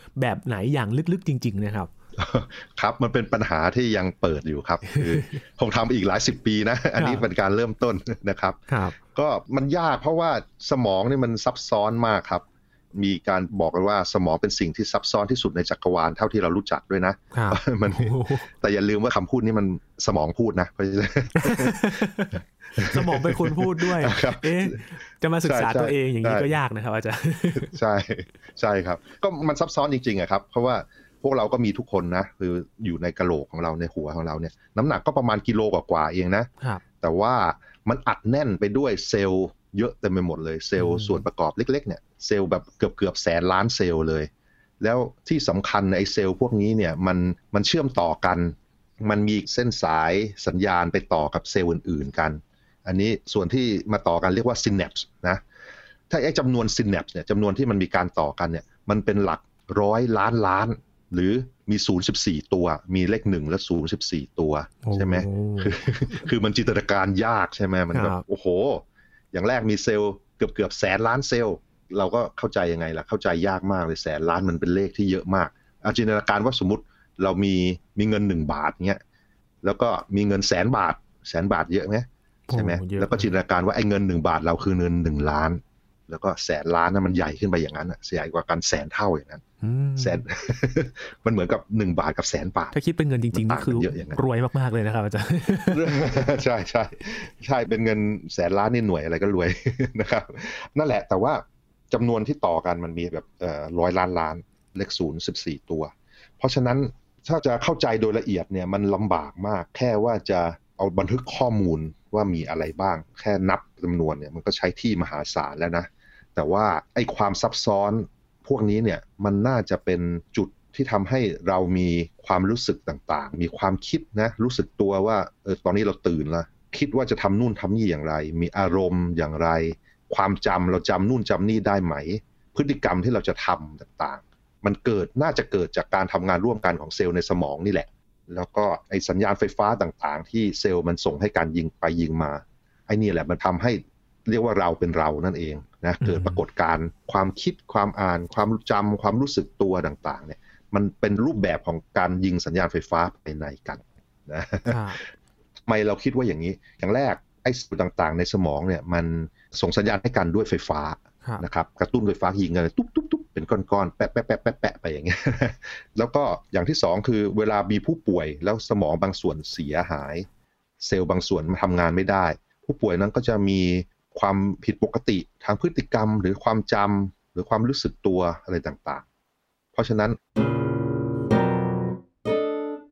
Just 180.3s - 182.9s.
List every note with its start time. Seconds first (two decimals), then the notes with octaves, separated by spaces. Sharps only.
180.36 E2 A#2 C#3
181.31 F2 B2 F#3 A#4 D5 G5
182.25 D4 A4 D#5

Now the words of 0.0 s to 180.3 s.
แบบไหนอย่างลึกๆ จริง ๆ นะครับครับมันเป็นปัญหาที่ยังเปิดอยู่ครับ คือคงทำอีกหลายสิบปีนะ อันนี้เป็นการเริ่มต้นนะครับครับ ก็มันยากเพราะว่าสมองนี่มันซับซ้อนมากครับมีการบอกกันว่าสมองเป็นสิ่งที่ซับซ้อนที่สุดในจักรวาลเท่าที่เรารู้จักด้วยนะมันแต่อย่าลืมว่าคำพูดนี้มันสมองพูดนะเพราะสมองเป็นคนพูดด้วยเอ๊ะจะมาศึกษาตัวเองอย่างนี้ก็ยากนะครับอาจารย์ใช่ใช่ครับ ก็มันซับซ้อนจริงๆอะครับ เพราะว่าพ วกเราก็มีทุกคนนะ คืออยู่ในกระโหลกของเราในหัวของเราเนี่ย น้ำหนักก็ประมาณกิโลกว่าๆเองนะแต่ว่ามันอัดแน่นไปด้วยเซลล์เยอะเต็มไปหมดเลยเซลล์ส่วนประกอบเล็ก ๆ เนี่ยเซลล์แบบเกือบเกือบแสนล้านเซลล์เลยแล้วที่สำคัญในเซลล์พวกนี้เนี่ยมันมันเชื่อมต่อกันมันมีเส้นสายสัญญาณไปต่อกับเซลล์อื่น ๆ กัน อันนี้ส่วนที่มาต่อกันเรียกว่า synapse นะ ถ้าไอ้จำนวน synapse เนี่ยจำนวนที่มันมีการต่อกันเนี่ยมันเป็นหลัก ร้อยล้านล้านหรือมีศูนย์สิบสี่ตัว มีเลขหนึ่งและศูนย์สิบสี่ตัวใช่ไหมคือคือมันจินตนาการยากใช่ไหมมันแบบโอ้โหอย่างแรกมีเซลล์เกือบเกือบแสนล้านเซลล์เราก็เข้าใจยังไงล่ะ เข้าใจยากมากเลยแสนล้านมันเป็นเลขที่เยอะมากอาจินตนาการว่าสมมติเรามีมีเงินหนึ่งบาทเนี้ยแล้วก็มีเงินแสนบาทแสนบาทเยอะไหมใช่ไหมแล้วก็จินตนาการว่าไอ้เงินหนึ่งบาทเราคือเงินหนึ่งล้านแล้วก็แสนล้านนั้นมันใหญ่ขึ้นไปอย่างนั้นอะใหญ่กว่ากันแสนเท่าอย่างนั้นแสนมันเหมือนกับหนึ่งบาทกับแสนบาท ถ้าคิดเป็นเงินจริงๆนี่คือรวยมากๆเลยนะครับอาจารย์ใช่ใช่ใช่เป็นเงินแสนล้านนี่หน่วยอะไรก็รวยนะครับนั่นแหละแต่ว่าจำนวนที่ต่อกันมันมีแบบร้อยล้านล้านเลขศูนย์สิบสี่ตัวเพราะฉะนั้นถ้าจะเข้าใจโดยละเอียดเนี่ยมันลำบากมาก แค่ว่าจะเอาบันทึกข้อมูลว่ามีอะไรบ้าง แค่นับจำนวนเนี่ยมันก็ใช้ที่มหาศาลแล้วนะแต่ว่าไอ้ความซับซ้อนพวกนี้เนี่ยมันน่าจะเป็นจุดที่ทำให้เรามีความรู้สึกต่างๆ มีความคิดนะรู้สึกตัวว่าเออตอนนี้เราตื่นละคิดว่าจะทำนู่นทำนี่อย่างไร มีอารมณ์อย่างไรความจำเราจำนู่นจำนี่ได้ไหมพฤติกรรมที่เราจะทำต่างๆ มันเกิดน่าจะเกิดจากการทำงานร่วมกันของเซลล์ในสมองนี่แหละแล้วก็ไอสัญญาณไฟฟ้าต่างๆ ที่เซลล์มันส่งให้การยิงไปยิงมาไอนี่แหละมันทำให้เรียกว่าเราเป็นเรานั่นเองนะเกิดปรากฏการความคิดความอ่าน ความจำความรู้สึกตัวต่างๆ เนี่ยมันเป็นรูปแบบของการยิงสัญญาณไฟฟ้าภายในกันนะทำไมเราคิดว่าอย่างนี้ อย่างแรกไอ้สิ่งต่างๆ ในสมองเนี่ยมันส่งสัญญาณให้กันด้วยไฟฟ้านะครับกระตุ้นไฟฟ้ายิงกันตุ๊บตุ๊บตุ๊บเป็นก้อนๆแปะแปะแปะแปะแปะไปอย่างเงี้ยแล้วก็อย่างที่สองคือเวลามีผู้ป่วยแล้วสมองบางส่วนเสียหายเซลล์บางส่วนมันทำงานไม่ได้ผู้ป่วยนั้นก็จะมีความผิดปกติทางพฤติกรรม หรือความจำหรือความรู้สึกตัวอะไรต่างๆ เพราะฉะนั้น